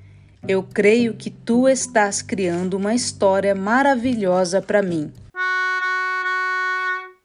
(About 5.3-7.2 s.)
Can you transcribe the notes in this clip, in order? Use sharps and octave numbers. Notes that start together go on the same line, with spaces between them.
F#4
F#4
F#4